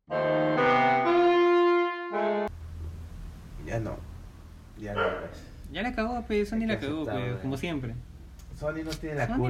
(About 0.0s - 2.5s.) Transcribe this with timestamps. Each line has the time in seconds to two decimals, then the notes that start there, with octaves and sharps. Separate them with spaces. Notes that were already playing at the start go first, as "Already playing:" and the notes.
0.10 D#2 D#3 F3 A3 C5
0.56 C3 B3
1.05 F4
2.12 G#3 A3